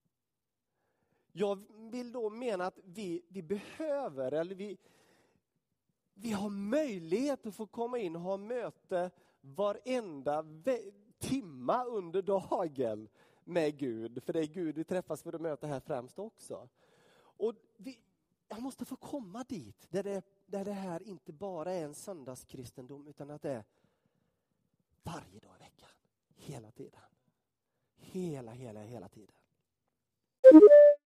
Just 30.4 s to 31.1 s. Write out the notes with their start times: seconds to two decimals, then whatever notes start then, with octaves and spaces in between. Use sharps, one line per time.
30.44 C5
30.53 D#4
30.61 G#4
30.69 D5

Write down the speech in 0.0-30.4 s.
Jag vill då mena att vi, vi behöver, eller vi, vi har möjlighet att få komma in och ha möte varenda timma under dagen med Gud. För det är Gud vi träffas för att möta här främst också. Och vi, jag måste få komma dit, där det, där det här inte bara är en söndagskristendom, utan att det är varje dag i veckan, hela tiden. Hela, hela, hela tiden.